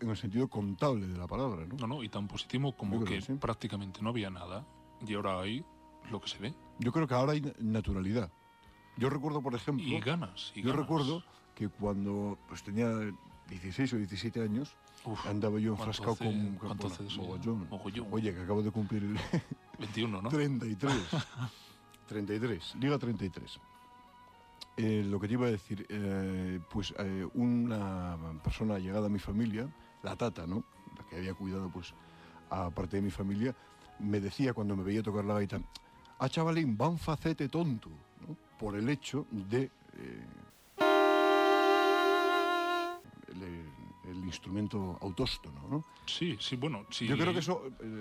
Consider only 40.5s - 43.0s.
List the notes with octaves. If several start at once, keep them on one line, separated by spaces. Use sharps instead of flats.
D#4 F4 G4